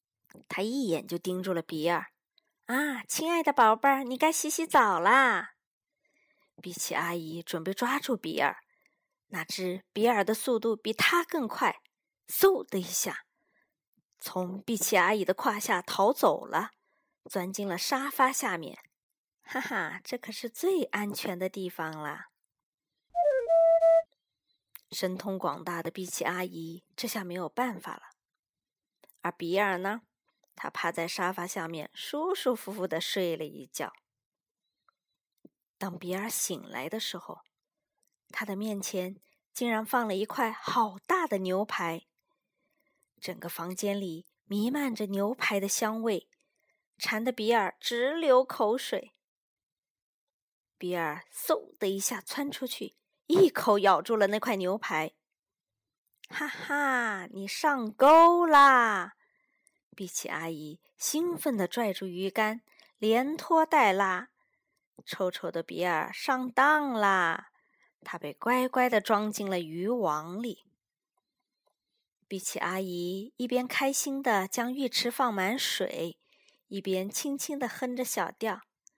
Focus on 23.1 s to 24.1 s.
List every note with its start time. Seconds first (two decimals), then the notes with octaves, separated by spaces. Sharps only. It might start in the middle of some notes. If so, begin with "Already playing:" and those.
23.15 F5
23.23 D5
23.31 C5
23.39 A#4
23.48 E5
23.80 E5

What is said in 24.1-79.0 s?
神通广大的碧琪阿姨这下没有办法了，而比尔呢，他趴在沙发下面，舒舒服服的睡了一觉。当比尔醒来的时候，他的面前竟然放了一块好大的牛排，整个房间里弥漫着牛排的香味。馋得比尔直流口水，比尔嗖的一下窜出去，一口咬住了那块牛排。哈哈，你上钩啦！比奇阿姨兴奋地拽住鱼竿，连拖带拉，臭臭的比尔上当啦！他被乖乖地装进了渔网里。比奇阿姨一边开心地将浴池放满水。一边轻轻的哼着小调，